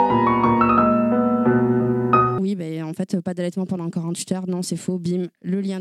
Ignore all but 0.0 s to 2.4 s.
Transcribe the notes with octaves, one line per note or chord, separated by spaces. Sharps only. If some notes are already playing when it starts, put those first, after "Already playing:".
Already playing: G3 B3 G#5 A#5
A#2 B5
C#6
A#2 C#6
E6
D#6
G#3 E6
B3
B2
B2
B2 D#6